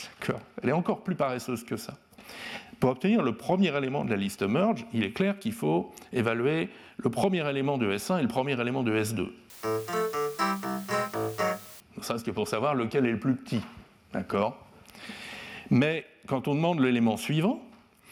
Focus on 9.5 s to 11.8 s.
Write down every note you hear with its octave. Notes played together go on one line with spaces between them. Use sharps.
A2
F3 A3
D3
G3 C4 E4
C2
B2 G#3 C4
A1
G#2 D#3 F#3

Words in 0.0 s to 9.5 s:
Elle est encore plus paresseuse que ça. Pour obtenir le premier élément de la liste merge, il est clair qu'il faut évaluer le premier élément de S1 et le premier élément de S2.